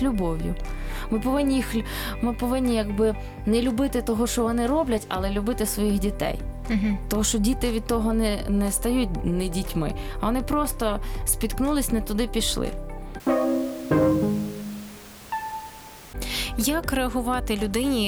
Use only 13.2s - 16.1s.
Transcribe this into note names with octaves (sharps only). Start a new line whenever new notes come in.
C4 E4 C#5 D#5
C#2 G2 D#3 D#4 C5
G#3
A5